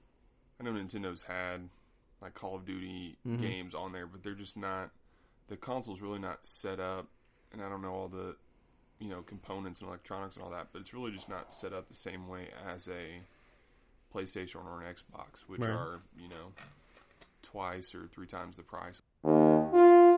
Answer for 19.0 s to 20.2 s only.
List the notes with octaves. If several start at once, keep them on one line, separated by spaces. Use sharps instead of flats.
D#2
F4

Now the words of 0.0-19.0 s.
I know Nintendo's had like Call of Duty games on there, but they're just not. The console's really not set up, and I don't know all the, you know, components and electronics and all that, but it's really just not set up the same way as a PlayStation or an Xbox, which Right. are you know twice or three times the price.